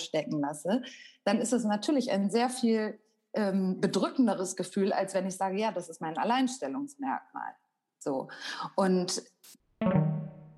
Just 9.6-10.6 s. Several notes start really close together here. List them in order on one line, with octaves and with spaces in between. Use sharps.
A3 F#3 G3 D#3